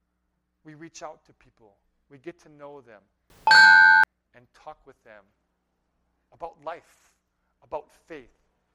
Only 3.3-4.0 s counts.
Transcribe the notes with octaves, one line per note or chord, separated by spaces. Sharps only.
A5 F#6 G6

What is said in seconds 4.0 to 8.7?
and talk with them about life, about faith,